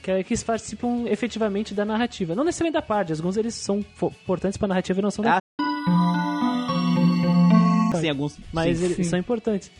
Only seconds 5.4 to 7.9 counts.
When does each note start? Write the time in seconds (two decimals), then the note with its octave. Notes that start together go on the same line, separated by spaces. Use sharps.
5.59 D4 B5
5.87 F3
6.14 D4
6.41 B3
6.68 F3 C#6
6.96 F3
7.23 F3
7.50 A3